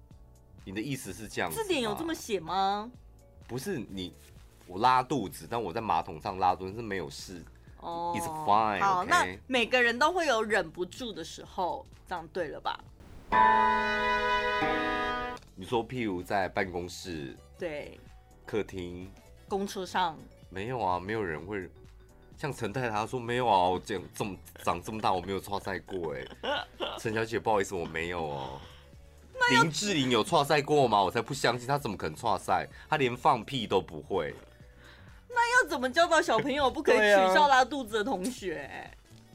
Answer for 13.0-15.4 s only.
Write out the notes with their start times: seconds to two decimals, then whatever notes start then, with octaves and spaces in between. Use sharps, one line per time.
13.32 A3 G#4 B4 D#5 B5 A6
14.61 D#3 B3